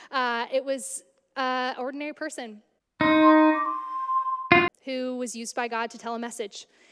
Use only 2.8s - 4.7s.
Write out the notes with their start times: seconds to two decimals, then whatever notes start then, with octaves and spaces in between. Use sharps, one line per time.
3.01 D#4 C6
3.41 C6
3.53 D6
3.65 C6
4.52 F4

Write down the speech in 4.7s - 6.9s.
who was used by God to tell a message.